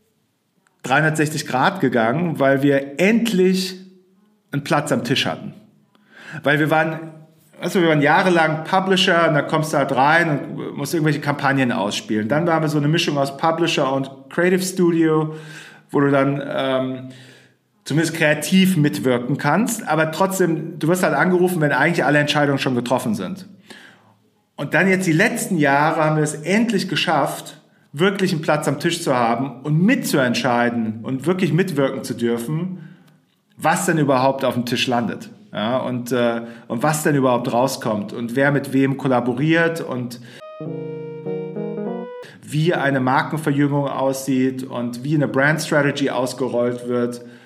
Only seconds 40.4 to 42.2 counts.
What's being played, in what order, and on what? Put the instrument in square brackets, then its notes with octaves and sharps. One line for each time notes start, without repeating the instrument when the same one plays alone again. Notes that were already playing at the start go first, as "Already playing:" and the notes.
Already playing: [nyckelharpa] D#5
[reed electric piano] D#3
[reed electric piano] C#3 E3 [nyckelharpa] A#4
[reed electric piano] D#3 F#3 [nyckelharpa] A#4
[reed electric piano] E3 G#3 [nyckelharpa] A#4
[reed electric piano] G#3
[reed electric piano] F#3 A#3 [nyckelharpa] B4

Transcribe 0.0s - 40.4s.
360 Grad gegangen, weil wir endlich einen Platz am Tisch hatten. Weil wir waren, also wir waren jahrelang Publisher und da kommst du halt rein und musst irgendwelche Kampagnen ausspielen. Dann waren wir so eine Mischung aus Publisher und Creative Studio, wo du dann ähm, zumindest kreativ mitwirken kannst, aber trotzdem, du wirst halt angerufen, wenn eigentlich alle Entscheidungen schon getroffen sind. Und dann jetzt die letzten Jahre haben wir es endlich geschafft, wirklich einen Platz am Tisch zu haben und mitzuentscheiden und wirklich mitwirken zu dürfen was denn überhaupt auf dem Tisch landet. Ja, und, äh, und was denn überhaupt rauskommt und wer mit wem kollaboriert und